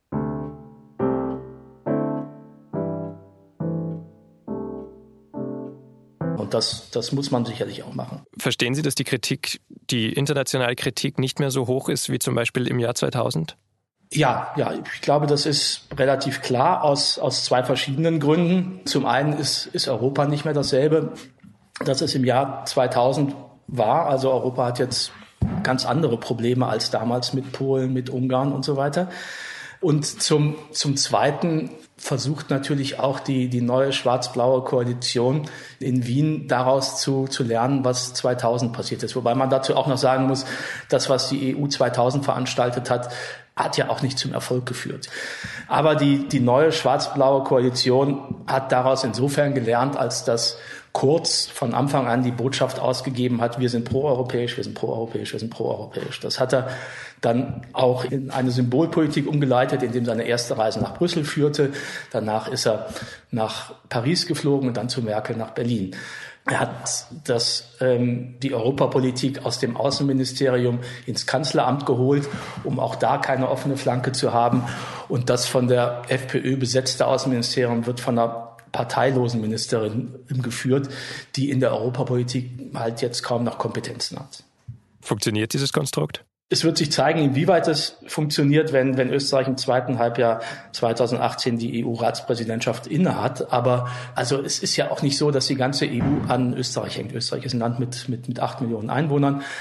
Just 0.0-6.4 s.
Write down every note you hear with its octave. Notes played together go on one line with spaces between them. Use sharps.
D2 C3 A3
C2 C3 A3 C4 G4
D3 A3 C4 E4 A4
G2 E3 G3 E4
G2 E3 A3 E4 C5
C2 C3 A3 D4 G4
C3 A3 D4
E3 C4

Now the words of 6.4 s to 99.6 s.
Und das, das muss man sicherlich auch machen. Verstehen Sie, dass die Kritik, die internationale Kritik nicht mehr so hoch ist wie zum Beispiel im Jahr 2000? Ja, ja, ich glaube, das ist relativ klar aus, aus zwei verschiedenen Gründen. Zum einen ist, ist Europa nicht mehr dasselbe, das es im Jahr 2000 war. Also Europa hat jetzt ganz andere Probleme als damals mit Polen, mit Ungarn und so weiter. Und zum, zum Zweiten versucht natürlich auch die, die neue schwarz-blaue Koalition in Wien daraus zu, zu lernen, was 2000 passiert ist. Wobei man dazu auch noch sagen muss, das, was die EU 2000 veranstaltet hat, hat ja auch nicht zum Erfolg geführt. Aber die, die neue schwarz-blaue Koalition hat daraus insofern gelernt, als dass Kurz von Anfang an die Botschaft ausgegeben hat, wir sind proeuropäisch, wir sind proeuropäisch, wir sind proeuropäisch. Das hat er dann auch in eine Symbolpolitik umgeleitet, indem seine erste Reise nach Brüssel führte. Danach ist er nach Paris geflogen und dann zu Merkel nach Berlin. Er hat das, ähm, die Europapolitik aus dem Außenministerium ins Kanzleramt geholt, um auch da keine offene Flanke zu haben. Und das von der FPÖ besetzte Außenministerium wird von einer parteilosen Ministerin geführt, die in der Europapolitik halt jetzt kaum noch Kompetenzen hat. Funktioniert dieses Konstrukt? Es wird sich zeigen, inwieweit es funktioniert, wenn, wenn Österreich im zweiten Halbjahr 2018 die EU-Ratspräsidentschaft innehat. Aber also es ist ja auch nicht so, dass die ganze EU an Österreich hängt. Österreich ist ein Land mit, mit, mit acht Millionen Einwohnern.